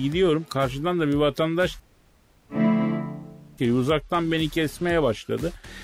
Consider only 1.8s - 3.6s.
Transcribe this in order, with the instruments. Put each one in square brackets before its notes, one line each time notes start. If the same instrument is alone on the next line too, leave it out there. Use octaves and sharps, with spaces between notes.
[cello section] D3 F3 A3 C4 E4